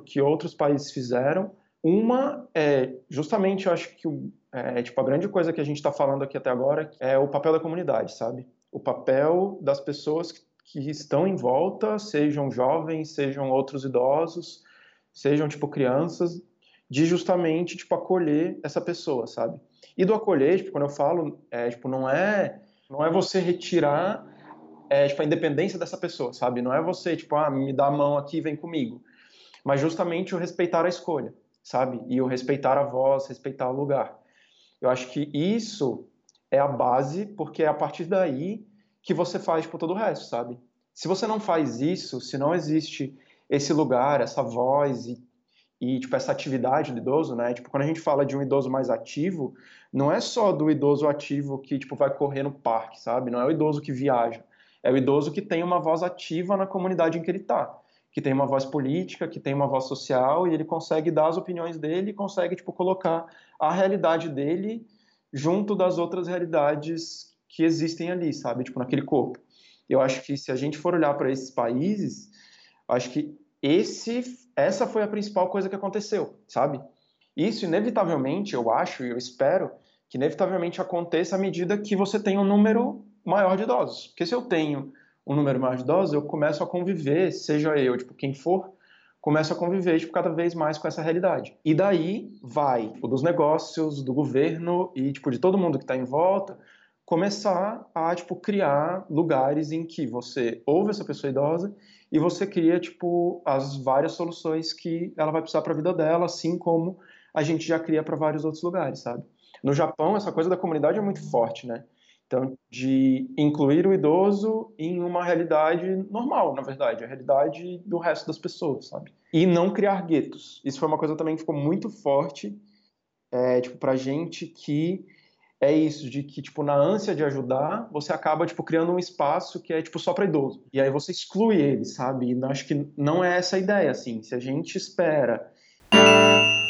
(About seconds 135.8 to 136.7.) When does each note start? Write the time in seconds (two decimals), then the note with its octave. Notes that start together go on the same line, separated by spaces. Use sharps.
135.92 A2 G3 D4 A4 E5 F7
136.06 E7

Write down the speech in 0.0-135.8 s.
o que outros países fizeram, uma é justamente eu acho que é, tipo a grande coisa que a gente está falando aqui até agora é o papel da comunidade, sabe? O papel das pessoas que, que estão em volta, sejam jovens, sejam outros idosos, sejam tipo crianças, de justamente tipo acolher essa pessoa, sabe? E do acolher, tipo, quando eu falo, é, tipo, não é não é você retirar é, tipo, a independência dessa pessoa, sabe? Não é você, tipo, ah, me dá a mão aqui, vem comigo. Mas justamente o respeitar a escolha, sabe? E o respeitar a voz, respeitar o lugar. Eu acho que isso é a base, porque é a partir daí que você faz, tipo, todo o resto, sabe? Se você não faz isso, se não existe esse lugar, essa voz e e tipo essa atividade do idoso, né? Tipo, quando a gente fala de um idoso mais ativo, não é só do idoso ativo que tipo vai correr no parque, sabe? Não é o idoso que viaja, é o idoso que tem uma voz ativa na comunidade em que ele está, que tem uma voz política, que tem uma voz social e ele consegue dar as opiniões dele consegue tipo colocar a realidade dele junto das outras realidades que existem ali, sabe? Tipo naquele corpo. Eu acho que se a gente for olhar para esses países, acho que esse, essa foi a principal coisa que aconteceu, sabe? Isso, inevitavelmente, eu acho e eu espero que inevitavelmente aconteça à medida que você tem um número maior de idosos. Porque se eu tenho um número maior de idosos, eu começo a conviver, seja eu, tipo, quem for, começo a conviver tipo, cada vez mais com essa realidade. E daí vai tipo, dos negócios, do governo e tipo, de todo mundo que está em volta, começar a tipo criar lugares em que você ouve essa pessoa idosa e você cria tipo as várias soluções que ela vai precisar para a vida dela, assim como a gente já cria para vários outros lugares, sabe? No Japão essa coisa da comunidade é muito forte, né? Então, de incluir o idoso em uma realidade normal, na verdade, a realidade do resto das pessoas, sabe? E não criar guetos. Isso foi uma coisa também que ficou muito forte, é, tipo, pra gente que é isso, de que, tipo, na ânsia de ajudar, você acaba, tipo, criando um espaço que é, tipo, só para idoso. E aí você exclui ele, sabe? E acho que não é essa a ideia, assim. Se a gente espera